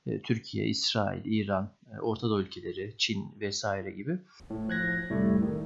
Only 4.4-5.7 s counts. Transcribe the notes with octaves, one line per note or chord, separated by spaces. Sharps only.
A2
F3 F#6 G#6 A#6
C2 F2 A2 G3 A3
D#3